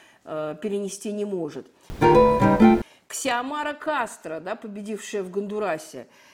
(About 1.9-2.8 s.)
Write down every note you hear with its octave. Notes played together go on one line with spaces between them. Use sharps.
D3 D#3 F4 G4 A#4
D2 B4
C#3 G3 D#4
A3 F4 G5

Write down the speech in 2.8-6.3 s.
Ксиомара Кастро, да, победившая в Гондурасе,